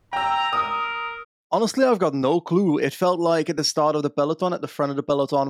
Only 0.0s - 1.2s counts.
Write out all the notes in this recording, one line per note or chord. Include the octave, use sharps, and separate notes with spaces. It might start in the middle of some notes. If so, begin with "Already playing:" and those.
G5 A#5 E6
A#4 D#6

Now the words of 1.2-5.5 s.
Honestly, I've got no clue. It felt like at the start of the peloton, at the front of the peloton,